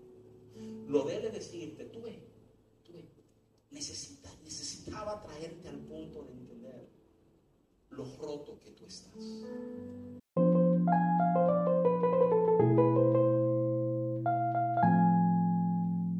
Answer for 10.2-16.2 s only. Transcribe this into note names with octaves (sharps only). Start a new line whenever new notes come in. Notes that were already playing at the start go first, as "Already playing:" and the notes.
F3 B3 D4 C5
C5
F5
G#5
F5
C5
D5
C5
B4
B4
C5
B4
A4
A4
B2 A3 E4 G#4
B4
C5
C5
F5
F5
F5
A2 F3 A3 C4 G#5